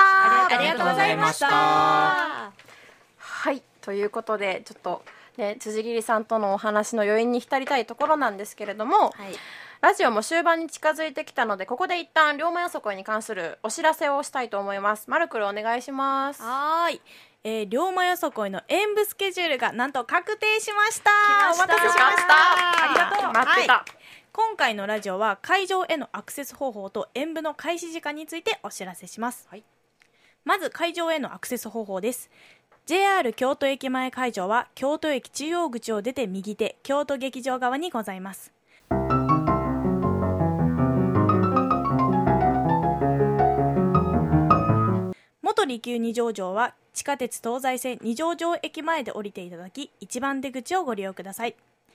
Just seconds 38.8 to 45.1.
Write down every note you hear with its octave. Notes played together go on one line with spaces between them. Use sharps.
C2
C3 E6
D#3 C#6
C2 C6
C3
F#3
F#1 C6
F#2
E3
E2
C3
F#3
G#2 C6
D#6
F#3
E6
C4 D#6
C#2 D#6
C#6
C3
C6
F#3 G#5
C2 G#5
F#5
C3
F#5
E3 A5
C#2 G#5
C#3
G#3
C#2 F#5
C#3
F#3
E1 D#6
D#2
D#3
A1 D#6
A2
F#3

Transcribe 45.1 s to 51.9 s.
元利休二条城は地下鉄東西線二条城駅前で降りていただき一番出口をご利用ください。